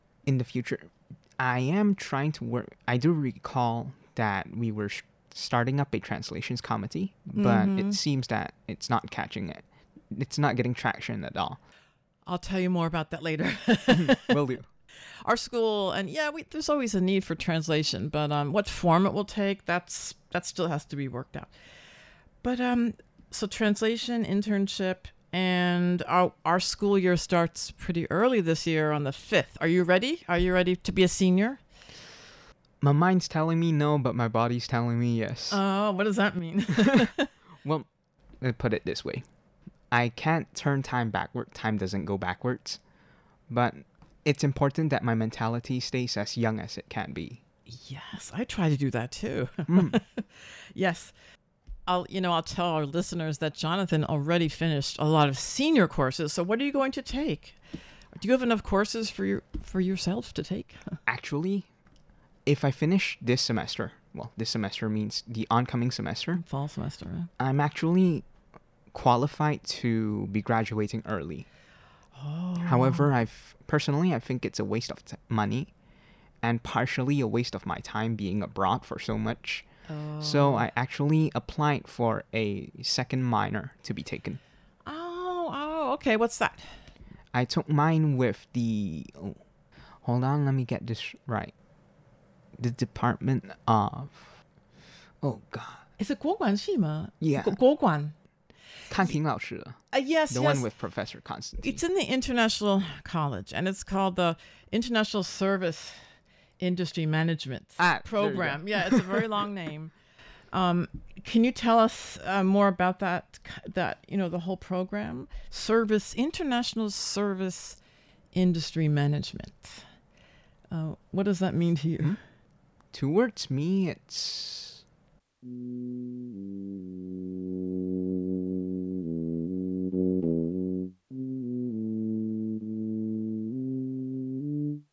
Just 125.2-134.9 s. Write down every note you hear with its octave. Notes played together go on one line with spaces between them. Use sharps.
B2
G2
F#2
E2
F#2
F#2
E2
F#2
C3
B2
A2
A2
C3
D3